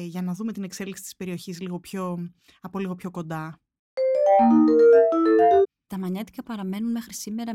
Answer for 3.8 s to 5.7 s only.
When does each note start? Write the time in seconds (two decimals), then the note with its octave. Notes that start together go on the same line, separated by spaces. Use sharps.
3.97 C5
4.15 D5
4.26 G5
4.39 A#3
4.51 D#4
4.68 A#4
4.79 A#4
4.93 E5
5.12 E4
5.26 A4
5.39 F5
5.51 G4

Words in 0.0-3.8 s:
για να δούμε την εξέλιξη της περιοχής λίγο πιο, από λίγο πιο κοντά